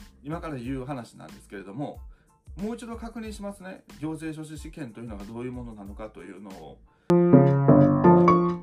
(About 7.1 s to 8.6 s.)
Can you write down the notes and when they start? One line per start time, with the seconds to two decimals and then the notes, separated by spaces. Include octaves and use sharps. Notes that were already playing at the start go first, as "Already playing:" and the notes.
Already playing: F3
7.33 C#3
7.68 G1
8.04 F3 A5
8.28 C#6